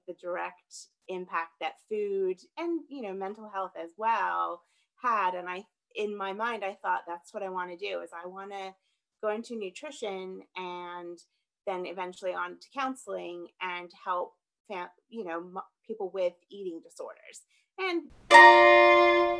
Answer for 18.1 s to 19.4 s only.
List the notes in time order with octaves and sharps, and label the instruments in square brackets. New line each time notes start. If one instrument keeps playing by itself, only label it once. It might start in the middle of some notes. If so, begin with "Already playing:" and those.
[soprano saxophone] F4 [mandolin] D5 A#5